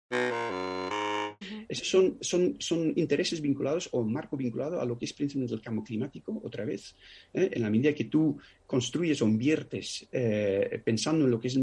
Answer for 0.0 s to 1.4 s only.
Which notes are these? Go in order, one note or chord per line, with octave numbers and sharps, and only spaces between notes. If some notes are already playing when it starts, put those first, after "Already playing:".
B2
A#2
F#2
G#2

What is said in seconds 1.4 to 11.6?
Esos son, son, son intereses vinculados o marco vinculado a lo que es principalmente el cambio climático, otra vez, ¿eh? en la medida que tú construyes o inviertes eh, pensando en lo que es el